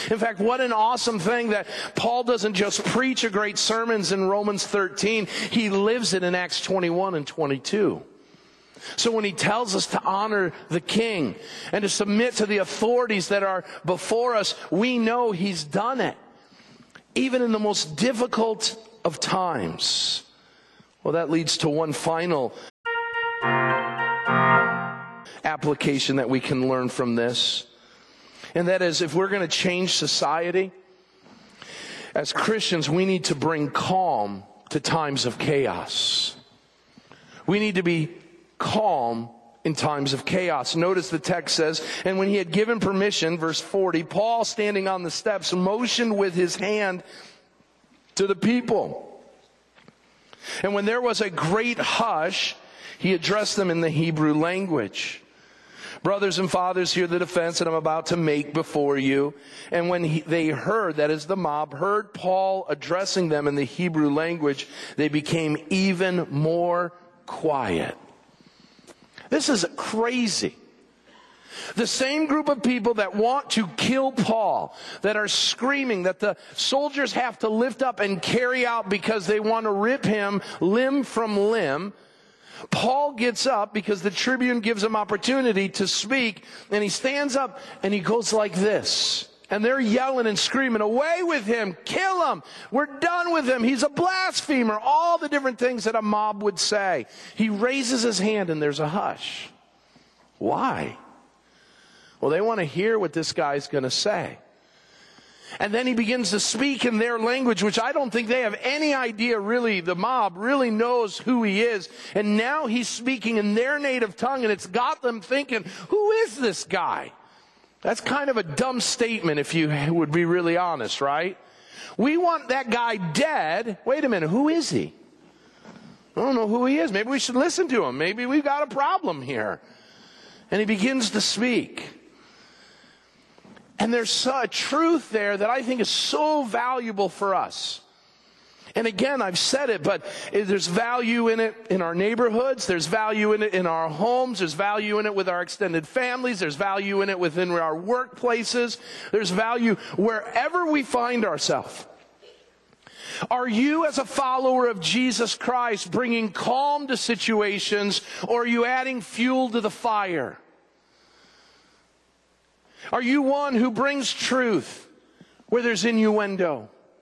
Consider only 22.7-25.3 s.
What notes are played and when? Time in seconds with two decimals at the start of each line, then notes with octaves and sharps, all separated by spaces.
22.85 A#4 A#5
23.14 A#4 A#5
23.41 C3 A#3 F4 A#4 A#5
23.70 C5 C6
23.98 A#4 A#5
24.26 C3 F3 A#3 A#4 A#5